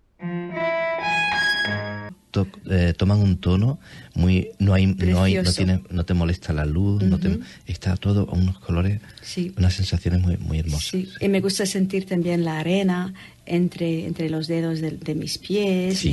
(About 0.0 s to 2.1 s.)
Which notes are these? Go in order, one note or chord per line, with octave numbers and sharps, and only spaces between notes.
F3
E4
G#5
G#6
G#2